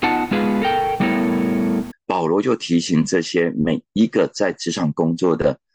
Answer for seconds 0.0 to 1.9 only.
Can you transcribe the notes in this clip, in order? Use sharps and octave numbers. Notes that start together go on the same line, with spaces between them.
B3 D#4 F4 F#5 A5
G#3 B3 F4 G#4 B4 F5
A4 A#4 G5
G3 A3 B3 E4 A#4 C#5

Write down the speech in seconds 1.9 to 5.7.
保罗就提醒这些每一个在职场工作的